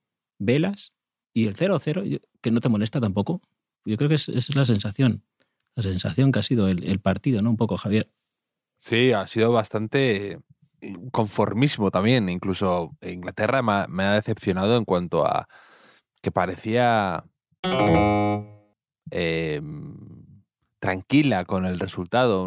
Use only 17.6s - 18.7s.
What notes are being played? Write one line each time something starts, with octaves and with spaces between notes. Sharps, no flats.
F#3
C3
G#2
E2
G#2